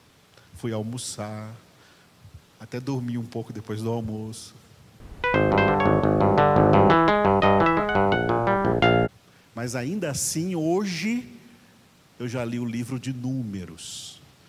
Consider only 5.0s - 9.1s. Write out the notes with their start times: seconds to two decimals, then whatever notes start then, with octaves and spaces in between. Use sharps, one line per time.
5.24 B4
5.34 G#1 C5
5.52 G2
5.58 C5
5.68 D3
5.80 C#5
5.86 G#1
6.03 G#1
6.21 G2
6.38 D3
6.56 G#1
6.73 G2
6.90 E3
7.08 G#3
7.25 G2
7.42 G2 D#5
7.60 E3
7.66 E5
7.77 G#3
7.89 F#5
7.95 G2
8.12 A#1 F#5
8.29 A#2
8.47 G3
8.65 A#1
8.82 A#1 F5